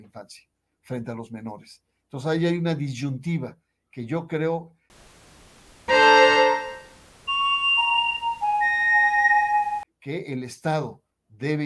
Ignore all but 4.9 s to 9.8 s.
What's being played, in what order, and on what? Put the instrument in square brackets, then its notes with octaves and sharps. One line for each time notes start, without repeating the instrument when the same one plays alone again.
[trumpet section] D4 A#5 [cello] A4 C5
[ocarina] C#6 [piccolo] F7
[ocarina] A#5
G#5
[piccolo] A#6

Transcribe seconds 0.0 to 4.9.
infancia, frente a los menores. Entonces ahí hay una disyuntiva que yo creo